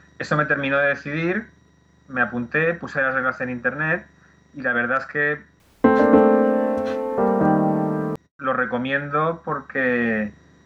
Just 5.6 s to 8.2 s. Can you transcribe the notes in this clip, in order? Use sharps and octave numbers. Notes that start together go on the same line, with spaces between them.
A3 C4
A#3 D4
A3 C4
G3 A#3
D#3 G3